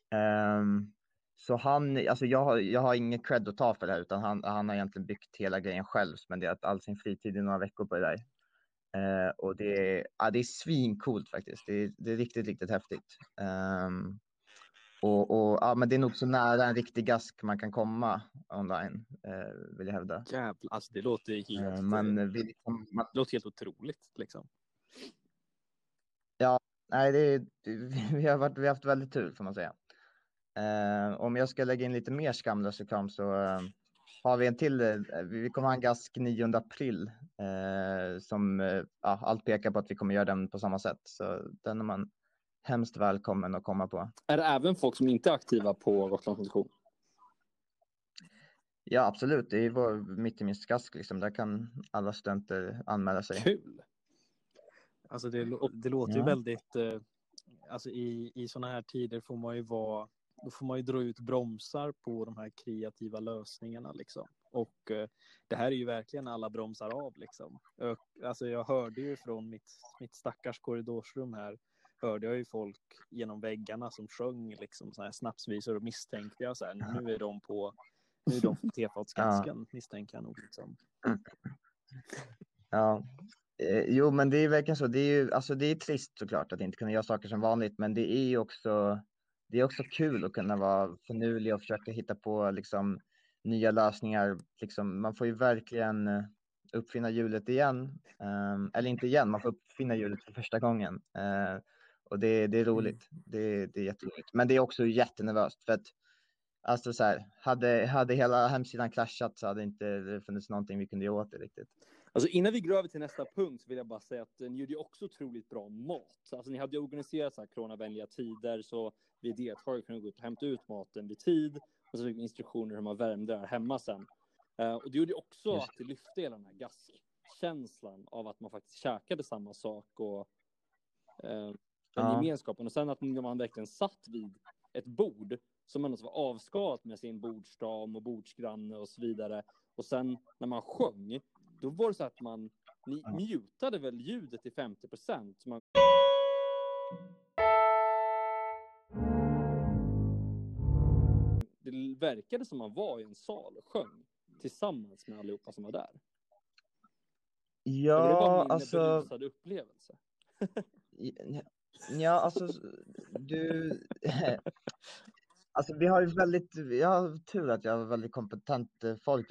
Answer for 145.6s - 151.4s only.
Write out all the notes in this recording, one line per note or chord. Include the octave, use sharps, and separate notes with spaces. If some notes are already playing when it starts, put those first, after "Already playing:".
B4 C#5
A4 E5
D2 D3 G#3 A#3
G#1
G#1 C#2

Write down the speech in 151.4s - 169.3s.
Det verkade som man var i en sal och sjöng tillsammans med allihopa som var där. Var det Ja, min alltså, upplevelse? ja, alltså du, alltså vi har ju väldigt, jag har tur att jag har väldigt kompetent eh, folk